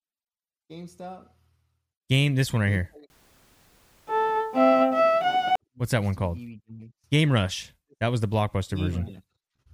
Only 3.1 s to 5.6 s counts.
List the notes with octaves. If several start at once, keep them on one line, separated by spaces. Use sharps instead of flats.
A4
C4 E5
E5
F#5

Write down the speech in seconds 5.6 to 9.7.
What's that one called? Game Rush. That was the Blockbuster version.